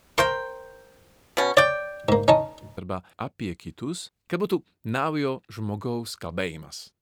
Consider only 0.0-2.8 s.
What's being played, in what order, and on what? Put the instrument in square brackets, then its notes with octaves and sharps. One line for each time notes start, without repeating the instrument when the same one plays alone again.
[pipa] A#4 C5 G5 [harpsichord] C6 C#6
[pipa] B2 C#4
[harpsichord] C#5 [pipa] D5 G5
[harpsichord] G#2 A#3
C#4 D#4 A5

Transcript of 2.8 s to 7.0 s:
arba apie kitus, kad būtų naujo žmogaus kalbėjimas,